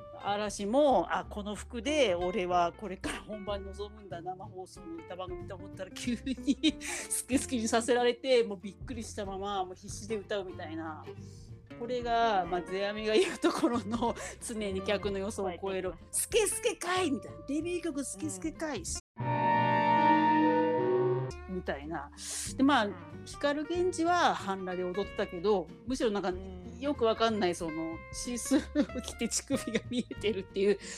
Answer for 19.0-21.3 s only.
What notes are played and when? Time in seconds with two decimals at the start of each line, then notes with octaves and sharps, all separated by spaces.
19.20 A#1 B2 A3 D4 A#5
19.97 D#4
20.39 B4
20.78 C3 F#4